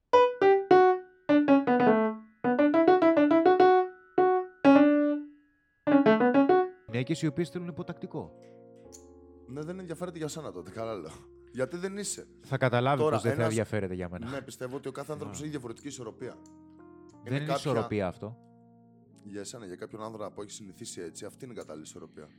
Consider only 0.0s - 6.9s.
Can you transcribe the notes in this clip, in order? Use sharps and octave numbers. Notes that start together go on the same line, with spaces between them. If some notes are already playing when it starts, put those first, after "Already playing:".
B4
G4
F#4
D4
C#4
B3
B3
A3
B3
D4
E4
F#4
E4
D4
E4
F#4
F#4
F#4
C#4
D4
D4
C#4
A3
B3
C#4
F#4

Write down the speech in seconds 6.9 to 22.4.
γυναίκες οι οποίες θέλουν υποτακτικό. Ναι, δεν ενδιαφέρεται για σένα τότε, καλά λέω. Γιατί δεν είσαι. Θα καταλάβει Τώρα, πως δεν θα ένας- ενδιαφέρεται για μένα. Ναι, πιστεύω ότι ο κάθε άνθρωπος έχει διαφορετική ισορροπία. δεν είναι κάποια- ισορροπία αυτό. Για εσένα, για κάποιον άνδρα που έχει συνηθίσει έτσι, αυτή είναι η κατάλληλη ισορροπία.